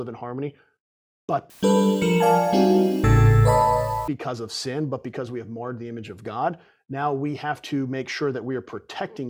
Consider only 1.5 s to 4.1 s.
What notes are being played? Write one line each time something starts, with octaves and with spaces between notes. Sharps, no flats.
G3 D4 A4 B4
F3 A#4 C#7
D5 F5 G#5 A5
G3 C4 D#4 E4 F#4
G#1 A2 C#3 A4 E6 A6
B4 C#5 D#5 A5 B5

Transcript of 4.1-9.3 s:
because of sin, but because we have marred the image of God, now we have to make sure that we are protecting